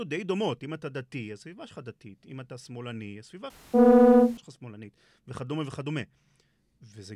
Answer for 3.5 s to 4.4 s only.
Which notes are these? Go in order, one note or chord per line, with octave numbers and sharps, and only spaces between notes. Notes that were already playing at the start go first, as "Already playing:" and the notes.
A#3 B3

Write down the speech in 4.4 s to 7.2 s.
שלך שמאלנית, וכדומה וכדומה. וזה